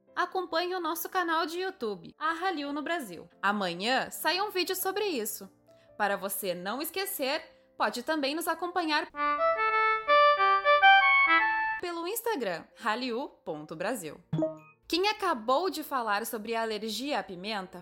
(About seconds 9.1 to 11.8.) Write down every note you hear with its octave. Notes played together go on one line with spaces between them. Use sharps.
D4
E5
A4
A4
D5
G4
D5
G5
C#6
E4
A5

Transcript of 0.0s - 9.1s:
acompanhe o nosso canal de YouTube, a Hallyu no Brasil. Amanhã sai um vídeo sobre isso. Para você não esquecer, Pode também nos acompanhar